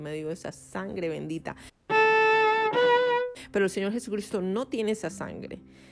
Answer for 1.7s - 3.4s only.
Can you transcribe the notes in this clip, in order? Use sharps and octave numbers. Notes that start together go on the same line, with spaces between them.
A4
B4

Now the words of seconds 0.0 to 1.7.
medio de esa sangre bendita.